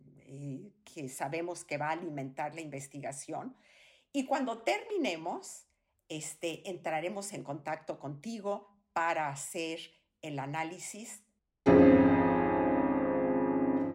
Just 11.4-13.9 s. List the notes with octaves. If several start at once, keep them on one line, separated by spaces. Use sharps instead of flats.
G#1 F2 F3 C#4 G#4